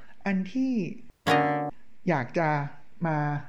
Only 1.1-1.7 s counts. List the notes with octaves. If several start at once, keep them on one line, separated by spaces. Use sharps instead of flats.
D3 A#3 C#4 F#4 A#4 D#5